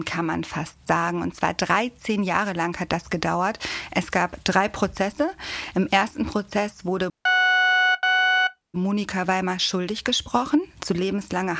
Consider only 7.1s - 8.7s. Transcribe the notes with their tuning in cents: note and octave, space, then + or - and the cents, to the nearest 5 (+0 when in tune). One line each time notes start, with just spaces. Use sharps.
F#5 -5
F#5 +5